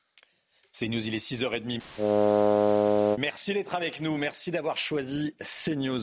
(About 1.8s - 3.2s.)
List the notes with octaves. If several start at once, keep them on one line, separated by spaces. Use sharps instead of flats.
G#2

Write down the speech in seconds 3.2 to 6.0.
Merci d'être avec nous. Merci d'avoir choisi CNews.